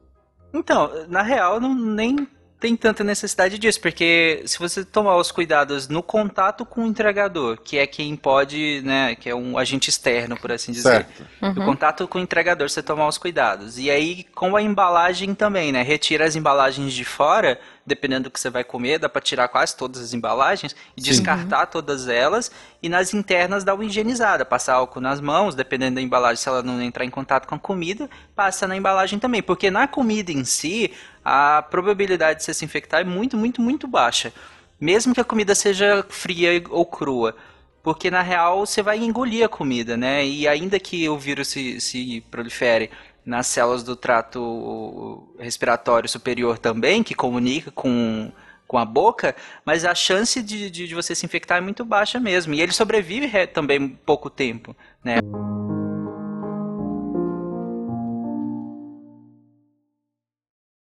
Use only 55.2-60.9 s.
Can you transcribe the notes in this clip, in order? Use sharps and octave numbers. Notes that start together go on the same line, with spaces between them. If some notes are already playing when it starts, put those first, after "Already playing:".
Already playing: G#2
G#3
D#3
G#3
G#3
A#1
F3
A#3
A#2
D4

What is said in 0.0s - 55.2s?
Então, na real, não, nem tem tanta necessidade disso, porque se você tomar os cuidados no contato com o entregador, que é quem pode, né, que é um agente externo, por assim dizer. Certo. No contato com o entregador, você tomar os cuidados. E aí, com a embalagem também, né? Retira as embalagens de fora, dependendo do que você vai comer, dá pra tirar quase todas as embalagens e Sim. descartar todas elas. E nas internas dá uma higienizada, passar álcool nas mãos, dependendo da embalagem, se ela não entrar em contato com a comida, passa na embalagem também. Porque na comida em si, a probabilidade de você se infectar é muito, muito, muito baixa. Mesmo que a comida seja fria ou crua. Porque na real você vai engolir a comida, né? E ainda que o vírus se, se prolifere nas células do trato respiratório superior também, que comunica com, com a boca, mas a chance de, de, de você se infectar é muito baixa mesmo. E ele sobrevive re- também pouco tempo, né?